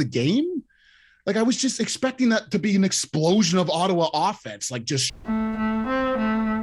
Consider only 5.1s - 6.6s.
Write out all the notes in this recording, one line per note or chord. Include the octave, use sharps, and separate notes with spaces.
A3
A3
C4
A3